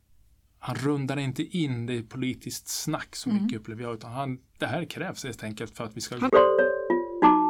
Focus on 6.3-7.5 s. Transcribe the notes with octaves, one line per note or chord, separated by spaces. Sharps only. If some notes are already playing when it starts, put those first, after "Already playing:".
G4 A4 C5 D5 C6
C#5
F4
D#4 F#4 A5 A#5 D6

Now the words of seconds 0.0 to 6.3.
han rundar inte in det politiskt snack så mm. mycket upplever jag utan han, det här krävs helt enkelt för att vi ska han,